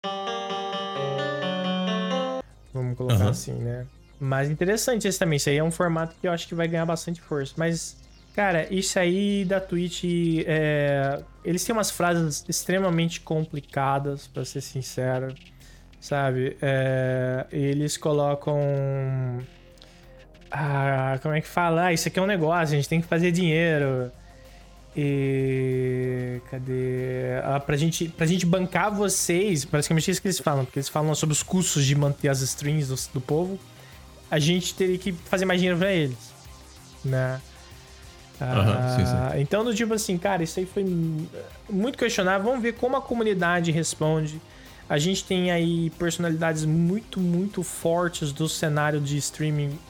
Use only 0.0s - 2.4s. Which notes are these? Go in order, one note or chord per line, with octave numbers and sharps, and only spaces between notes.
G3
A#3
G3
G3
C#3
D4
F#3
F#3
A3
C4